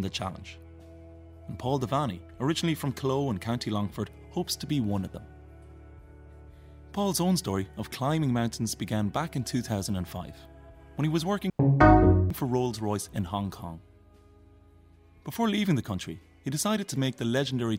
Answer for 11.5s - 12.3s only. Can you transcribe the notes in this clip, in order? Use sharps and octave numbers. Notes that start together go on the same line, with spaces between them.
C#3
G#1 D#4 F#4
F#2